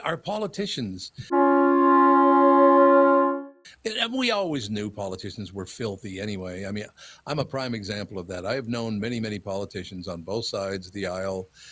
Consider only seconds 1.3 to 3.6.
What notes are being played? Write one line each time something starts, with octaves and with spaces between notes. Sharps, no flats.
C#4 F4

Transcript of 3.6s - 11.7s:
and we always knew politicians were filthy anyway. I mean, I'm a prime example of that. I have known many, many politicians on both sides of the aisle.